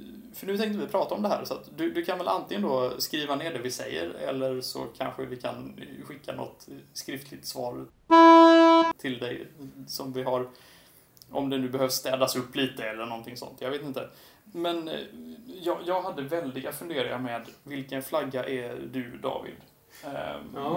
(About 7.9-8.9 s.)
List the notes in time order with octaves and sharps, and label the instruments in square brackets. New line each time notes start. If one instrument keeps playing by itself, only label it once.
[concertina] E4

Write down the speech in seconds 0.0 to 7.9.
för nu tänkte vi prata om det här, så att du, du kan väl antingen då skriva ner det vi säger eller så kanske vi kan skicka något skriftligt svar